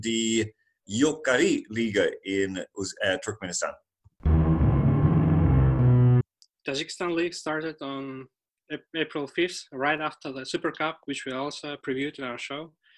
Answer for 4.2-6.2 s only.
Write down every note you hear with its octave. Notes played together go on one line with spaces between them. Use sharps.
D#2 E3
C#2 A2
A2 D3
F2 D#3 F3
C2
B2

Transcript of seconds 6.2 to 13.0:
Tajikistan League started on April 5th, right after the Super Cup, which we also previewed in our show.